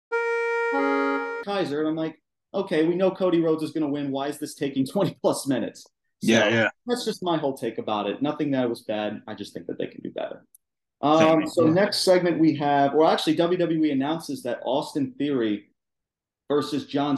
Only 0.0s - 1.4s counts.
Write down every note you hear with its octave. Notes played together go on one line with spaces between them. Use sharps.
A#4
C#4 G#4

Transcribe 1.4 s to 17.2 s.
Kaiser, and I'm like, okay, we know Cody Rhodes is going to win. Why is this taking 20 plus minutes? So yeah, yeah. That's just my whole take about it. Nothing that was bad. I just think that they can do better. Um, so next segment we have, or actually WWE announces that Austin Theory versus John